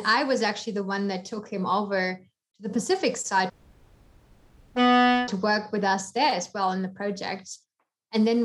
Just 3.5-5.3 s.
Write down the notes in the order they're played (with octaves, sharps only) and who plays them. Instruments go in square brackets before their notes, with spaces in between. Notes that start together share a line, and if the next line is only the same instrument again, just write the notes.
[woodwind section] B3